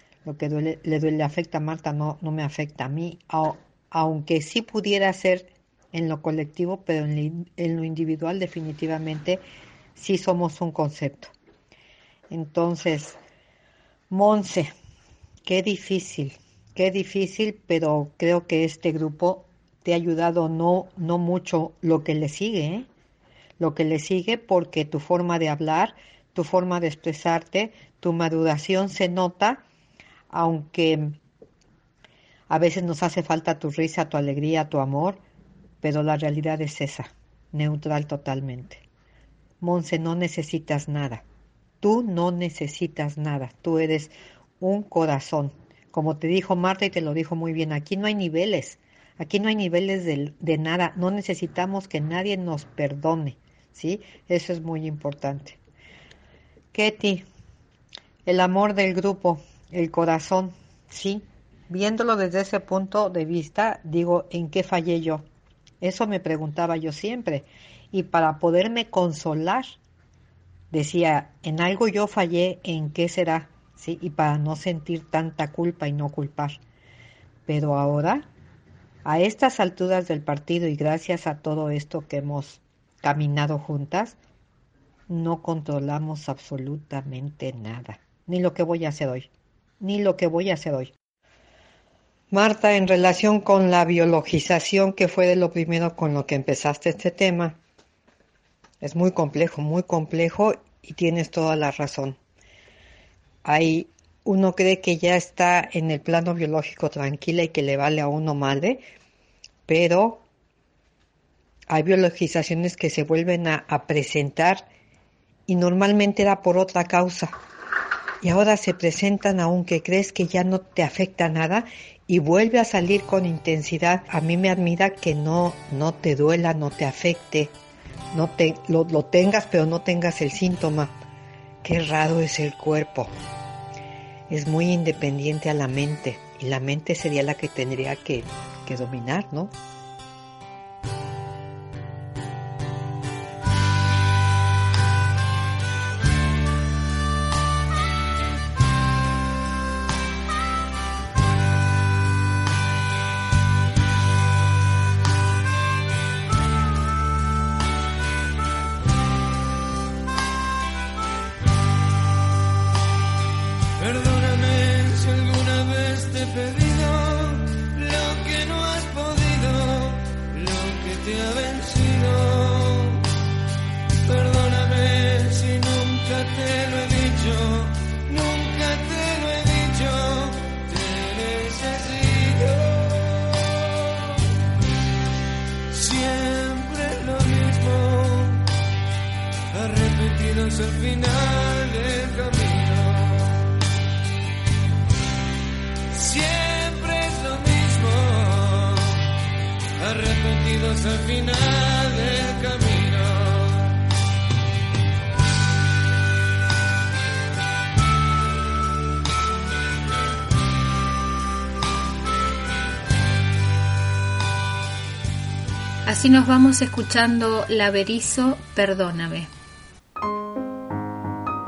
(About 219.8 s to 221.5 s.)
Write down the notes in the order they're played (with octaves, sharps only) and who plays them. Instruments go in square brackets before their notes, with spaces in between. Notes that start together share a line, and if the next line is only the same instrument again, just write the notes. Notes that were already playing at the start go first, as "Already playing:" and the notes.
[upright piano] D#6
G#3 C6
C4
G#2
G#2
D#6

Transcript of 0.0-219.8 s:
lo que duele, le, duele, le afecta a Marta no, no me afecta a mí, aunque sí pudiera ser en lo colectivo, pero en, lo individual definitivamente sí somos un concepto. Entonces, Monse, qué difícil, qué difícil, pero creo que este grupo te ha ayudado no, no mucho lo que le sigue, ¿eh? Lo que le sigue porque tu forma de hablar, tu forma de expresarte, tu maduración se nota, aunque a veces nos hace falta tu risa, tu alegría, tu amor, pero la realidad es esa, neutral totalmente. Monse, no necesitas nada. Tú no necesitas nada. Tú eres un corazón. Como te dijo Marta y te lo dijo muy bien, aquí no hay niveles. Aquí no hay niveles de, de nada. No necesitamos que nadie nos perdone. ¿Sí? Eso es muy importante. Ketty, el amor del grupo, el corazón, ¿sí? Viéndolo desde ese punto de vista, digo, ¿en qué fallé yo? Eso me preguntaba yo siempre. Y para poderme consolar, decía, en algo yo fallé, ¿en qué será? ¿Sí? Y para no sentir tanta culpa y no culpar. Pero ahora, a estas alturas del partido y gracias a todo esto que hemos caminado juntas, no controlamos absolutamente nada. Ni lo que voy a hacer hoy. Ni lo que voy a hacer hoy. Marta, en relación con la biologización, que fue de lo primero con lo que empezaste este tema, es muy complejo, muy complejo y tienes toda la razón. Hay, uno cree que ya está en el plano biológico tranquila y que le vale a uno madre, pero hay biologizaciones que se vuelven a, presentar y normalmente era por otra causa y ahora se presentan aunque crees que ya no te afecta nada y vuelve a salir con intensidad. A mí me admira que no, no te duela, no te afecte, no te, lo, lo tengas pero no tengas el síntoma. Qué raro es el cuerpo. Es muy independiente a la mente y la mente sería la que tendría que, que dominar, ¿no? Nos vamos escuchando La Berizo, Perdóname.